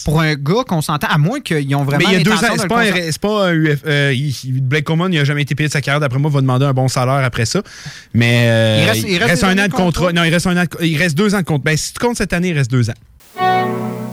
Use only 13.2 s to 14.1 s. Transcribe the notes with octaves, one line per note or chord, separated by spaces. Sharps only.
B2 F#3 A3 F#4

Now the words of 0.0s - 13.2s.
pour un gars qu'on s'entend, à moins qu'ils ont vraiment Mais il y a deux ans, c'est pas, un, pas un UF. euh, il- Blake Coleman, il a jamais été payé de sa carrière. D'après moi, il va demander un bon salaire après ça. Mais Il reste- il reste des un an de de contrat. contrat? Non, il reste un an. de- Il reste deux ans de contrat. Ben, si tu comptes cette année, il reste deux ans.